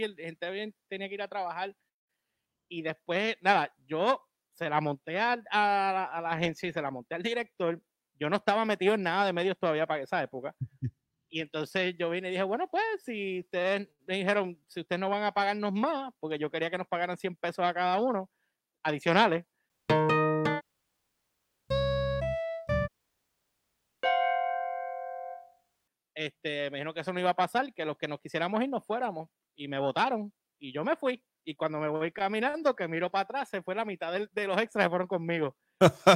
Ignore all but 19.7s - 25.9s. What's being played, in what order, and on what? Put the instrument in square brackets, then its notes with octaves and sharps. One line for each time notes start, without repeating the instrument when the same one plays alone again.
[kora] D#3
D#5
D4
[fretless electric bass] C2 [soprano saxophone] C#5
[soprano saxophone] E5
[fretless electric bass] D#1 C#2 F#3 [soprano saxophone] D5
[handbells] C5 F5 F#5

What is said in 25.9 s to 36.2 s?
este, me dijeron que eso no iba a pasar, que los que nos quisiéramos ir nos fuéramos. Y me votaron y yo me fui. Y cuando me voy caminando, que miro para atrás, se fue la mitad de, los extras que fueron conmigo. Y me